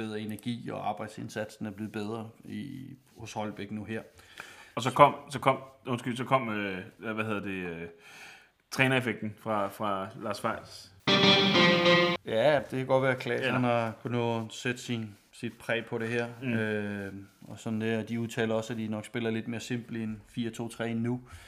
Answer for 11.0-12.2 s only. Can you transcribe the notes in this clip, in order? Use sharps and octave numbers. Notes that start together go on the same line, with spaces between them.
G3
G3
F3
F3